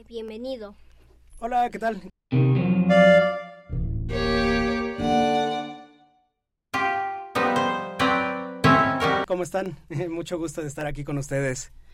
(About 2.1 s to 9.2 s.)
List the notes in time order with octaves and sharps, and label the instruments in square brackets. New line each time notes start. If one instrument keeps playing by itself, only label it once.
[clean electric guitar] C3 D#3
F2 F3 F#3
[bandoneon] D5 F5
[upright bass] D1 A1
[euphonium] A#3 [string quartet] G4 C#5 D6
[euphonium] D3 [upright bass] A#3 D#4 [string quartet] D5 F#5
[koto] F4 G4
F3 G3 B3 D#4
C5
F#3 C4 B4 D5 G5 A#5
C4 C#4 D#4 E4 C#5 D#5
G3 D#4 F#4 A#4